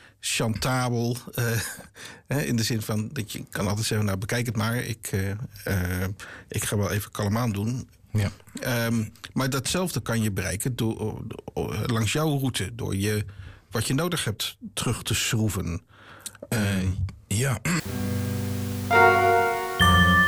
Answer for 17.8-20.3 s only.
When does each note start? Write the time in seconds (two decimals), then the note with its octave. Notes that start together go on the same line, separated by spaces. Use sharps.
17.85 G2 B2
18.91 F#4 A#4 F5
19.80 F2 F3 F#3 D6 A6 G7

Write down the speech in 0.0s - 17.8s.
chantabel. Uh, in de zin van dat je kan altijd zeggen, nou bekijk het maar. Ik, uh, uh, ik ga wel even kalm aan doen. Ja. Um, maar datzelfde kan je bereiken door, langs jouw route. Door je, wat je nodig hebt terug te schroeven. Um, ja,